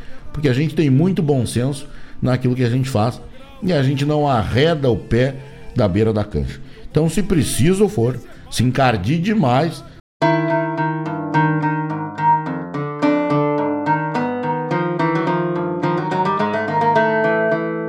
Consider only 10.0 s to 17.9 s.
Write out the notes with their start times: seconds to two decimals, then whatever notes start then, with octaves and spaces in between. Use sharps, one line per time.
10.22 D#3 E4
10.50 D#3
10.77 D#3
11.06 G2
11.34 D#3
11.62 D#3
11.90 G#2
12.18 D#3
12.46 F2
12.74 D3
13.02 F2 D4
13.30 D3
13.58 G#2
13.86 D#3
14.14 G#2 B3
14.43 D#3
14.71 D#3 F3
14.99 D#3 E3
15.15 F#3
15.27 D#3 F3
15.55 G2
15.83 D#3 F3
15.97 F#3
16.11 G#2 F#3
16.25 G3
16.39 G#2 G#3
16.53 A3
16.68 D#3 A#3
16.81 A#3
16.95 A2 A3
17.24 E3
17.51 E3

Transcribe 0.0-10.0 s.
Porque a gente tem muito bom senso naquilo que a gente faz e a gente não arreda o pé da beira da cancha. Então, se preciso for, se encardir demais,